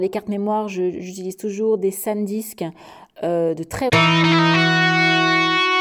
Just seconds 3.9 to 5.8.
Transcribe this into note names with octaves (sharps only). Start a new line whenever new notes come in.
E3 D#4
D#4
E4
D#4
F#4